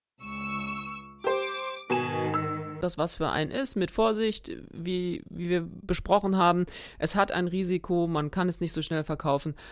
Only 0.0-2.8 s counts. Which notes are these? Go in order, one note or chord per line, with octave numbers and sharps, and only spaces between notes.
C#2 C#6 E6
G4 C5 D6
G#2 B2 D#3 G#5 E7
E6